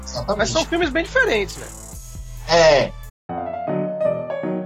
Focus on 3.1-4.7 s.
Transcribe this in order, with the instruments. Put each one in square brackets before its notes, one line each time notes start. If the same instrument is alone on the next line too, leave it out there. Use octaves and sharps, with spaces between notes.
[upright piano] F2 F#5
F5
E5
F5
D3 F#3 D#5
D#5
E1 D5
C#5
D#3 F#3